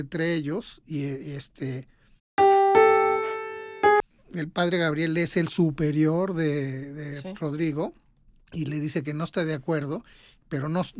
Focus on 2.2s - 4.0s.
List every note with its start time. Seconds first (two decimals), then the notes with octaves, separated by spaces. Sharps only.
2.38 G4
2.75 A4
3.83 G#4